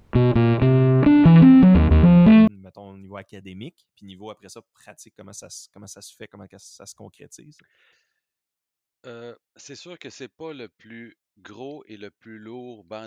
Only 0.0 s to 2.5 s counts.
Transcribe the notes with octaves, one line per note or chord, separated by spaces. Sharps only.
B2
A#2
C3
D4
E3
C4
F#3
D#2
D#2
F3
A3